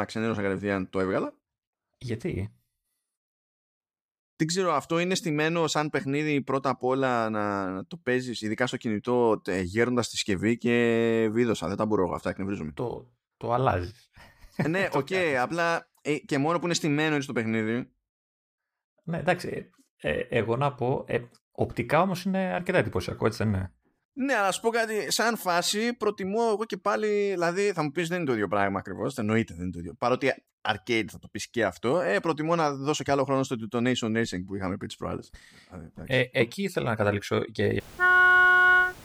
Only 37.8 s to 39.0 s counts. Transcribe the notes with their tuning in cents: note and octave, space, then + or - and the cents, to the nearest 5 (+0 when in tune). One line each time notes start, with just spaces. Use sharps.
F#4 -25